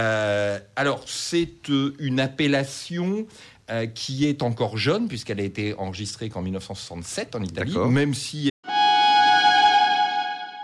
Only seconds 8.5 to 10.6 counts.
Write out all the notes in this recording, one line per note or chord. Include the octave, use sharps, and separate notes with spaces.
F#5 G#5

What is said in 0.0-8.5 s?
Euh, alors, c'est euh, une appellation euh, qui est encore jeune, puisqu'elle a été enregistrée qu'en 1967 en Italie, même si